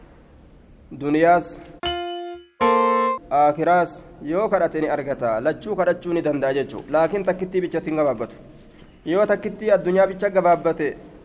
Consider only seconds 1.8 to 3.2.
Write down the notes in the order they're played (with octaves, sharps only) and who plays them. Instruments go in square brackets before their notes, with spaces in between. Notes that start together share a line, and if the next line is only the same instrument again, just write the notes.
[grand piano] F4 F#7
[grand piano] A#3 A4 [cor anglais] C5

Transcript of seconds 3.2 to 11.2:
aakiraas yoo kadhate ni argata lachuu kadhachuu ni danda'a jechu laakiin takkittii bichatti hin gabaabbatu yoo takkittii addunyaa bicha gabaabbate